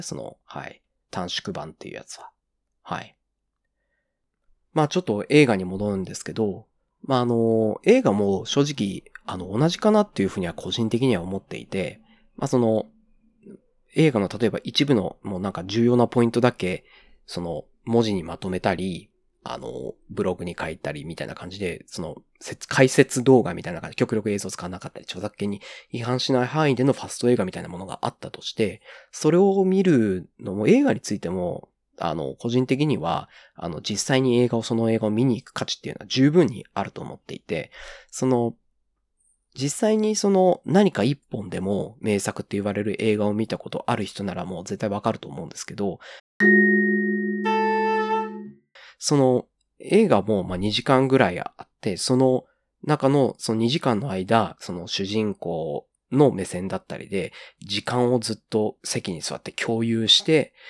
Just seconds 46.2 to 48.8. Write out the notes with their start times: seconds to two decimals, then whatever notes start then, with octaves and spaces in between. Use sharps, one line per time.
46.40 G#3 F4 F#4 A#6
47.46 A4